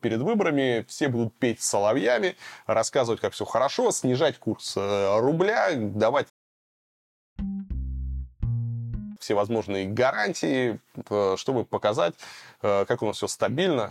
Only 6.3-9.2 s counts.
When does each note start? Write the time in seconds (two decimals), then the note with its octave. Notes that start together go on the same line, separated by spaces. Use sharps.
7.39 G3
7.70 C2
8.43 A#2
8.94 G#3